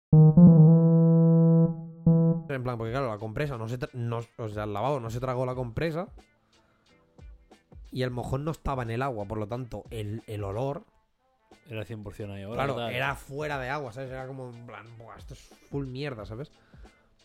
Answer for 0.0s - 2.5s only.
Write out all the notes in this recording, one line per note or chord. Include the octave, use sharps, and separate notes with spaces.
D#3
F3
E3
D#3
E3
E3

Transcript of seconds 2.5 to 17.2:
En plan, porque claro, la compresa no se. tra- no- o sea, el lavado no se tragó la compresa. Y el mojón no estaba en el agua, por lo tanto, el, el olor. Era 100% ahí ahora. claro, era fuera de agua, ¿sabes? Era como en plan, "Buah, esto es full mierda, ¿sabes?